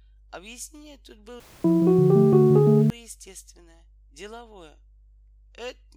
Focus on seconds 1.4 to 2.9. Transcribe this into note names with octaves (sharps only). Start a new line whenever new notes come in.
F3 E4
F3
F#4
D3
G4
A3
D3 F#4
D3
G#4
A3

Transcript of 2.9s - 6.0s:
естественное, деловое. Это